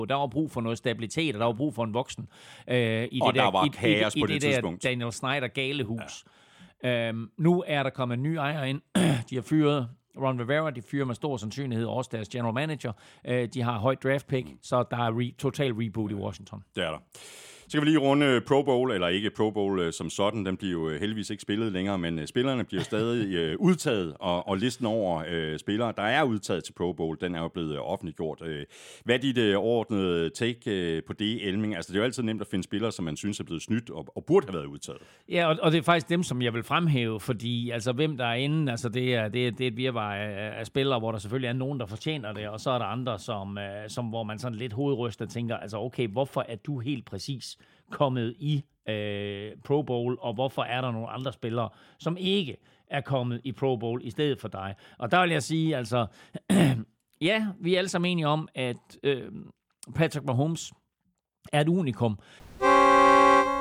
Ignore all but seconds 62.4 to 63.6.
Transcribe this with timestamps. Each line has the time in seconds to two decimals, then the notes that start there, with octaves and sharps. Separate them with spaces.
62.62 C#4 G4 C5
63.45 C#4